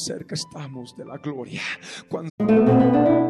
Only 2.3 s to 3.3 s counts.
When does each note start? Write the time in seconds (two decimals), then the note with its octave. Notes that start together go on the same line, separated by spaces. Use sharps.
2.40 G#3
2.49 A3
2.57 B3
2.66 B2 C4
2.80 B3
2.93 D4
3.06 E4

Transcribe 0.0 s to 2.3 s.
cerca estamos de la gloria, cuán